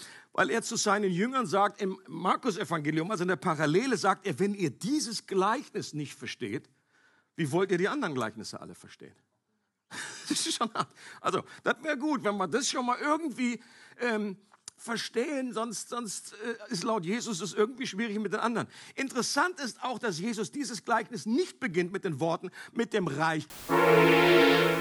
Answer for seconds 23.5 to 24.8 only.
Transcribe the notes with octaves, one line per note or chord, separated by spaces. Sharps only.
E3 C#4 F4 A4 A#4